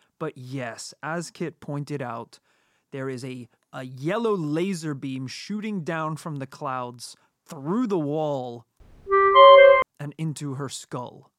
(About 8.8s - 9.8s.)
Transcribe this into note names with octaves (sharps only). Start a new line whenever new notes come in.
G4
C#5 C6
C5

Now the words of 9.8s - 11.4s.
and into her skull.